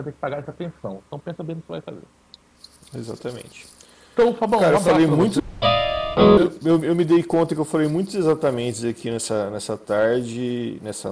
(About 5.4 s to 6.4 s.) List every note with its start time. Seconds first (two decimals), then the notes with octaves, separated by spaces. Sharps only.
5.62 E4 D5 D#5 F5
6.17 E2 F#3 G#3